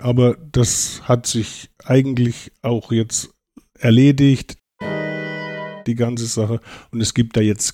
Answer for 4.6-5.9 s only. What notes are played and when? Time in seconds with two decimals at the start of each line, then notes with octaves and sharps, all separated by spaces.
4.81 D#3 G3 A3 G#4 B4 D#5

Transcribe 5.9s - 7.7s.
die ganze Sache. Und es gibt da jetzt